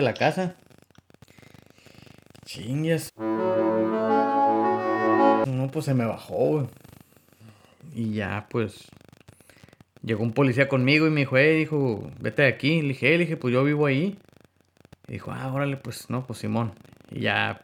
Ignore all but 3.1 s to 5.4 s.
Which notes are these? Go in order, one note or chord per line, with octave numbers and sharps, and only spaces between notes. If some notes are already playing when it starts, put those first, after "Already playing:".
A2
F#3
A2
A2
A3
C#4
C#4
A2
F#4
A2
A2
C#4